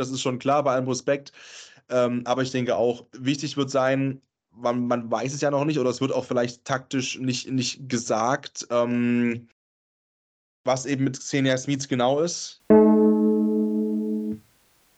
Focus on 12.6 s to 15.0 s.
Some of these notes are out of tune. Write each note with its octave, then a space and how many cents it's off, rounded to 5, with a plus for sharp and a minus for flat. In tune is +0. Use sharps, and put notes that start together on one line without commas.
A3 -30 D#4 +0 A4 -45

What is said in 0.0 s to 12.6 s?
Das ist schon klar, bei allem Respekt. Ähm, aber ich denke auch, wichtig wird sein, man, man, weiß es ja noch nicht oder es wird auch vielleicht taktisch nicht, nicht gesagt. Ähm, was eben mit Xenia Smith genau ist.